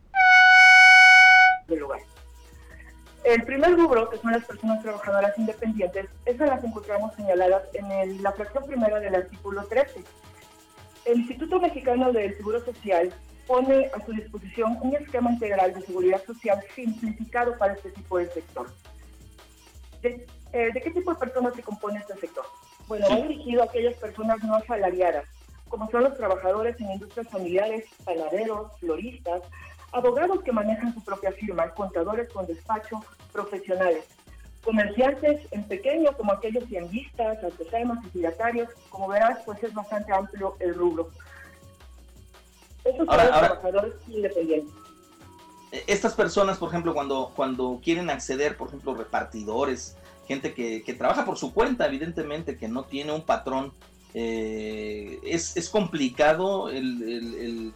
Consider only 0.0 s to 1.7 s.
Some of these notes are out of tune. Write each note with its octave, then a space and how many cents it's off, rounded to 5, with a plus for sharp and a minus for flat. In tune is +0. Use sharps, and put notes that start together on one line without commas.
F#5 +10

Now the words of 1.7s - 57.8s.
del hogar. El primer rubro, que son las personas trabajadoras independientes, esas las encontramos señaladas en la fracción primera del artículo 13 el Instituto Mexicano del Seguro Social pone a su disposición un esquema integral de seguridad social simplificado para este tipo de sector. ¿De, eh, qué tipo de personas se compone este sector? Bueno, va dirigido a aquellas personas no asalariadas, como son los trabajadores en industrias familiares, panaderos, floristas, abogados que manejan su propia firma, contadores con despacho, profesionales, comerciantes en pequeño, como aquellos tianguistas, artesanos y piratarios, como verás, pues es bastante amplio el rubro. Estos son los trabajadores independientes. Eh, estas personas, por ejemplo, cuando, cuando quieren acceder, por ejemplo, repartidores, gente que, trabaja por su cuenta, evidentemente, que no tiene un patrón, eh, es, complicado el,